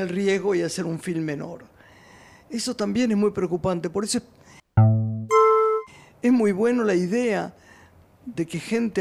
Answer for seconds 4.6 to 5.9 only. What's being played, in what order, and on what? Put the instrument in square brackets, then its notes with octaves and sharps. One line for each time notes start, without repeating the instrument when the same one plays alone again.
[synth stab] A2
[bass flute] A4 [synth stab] C6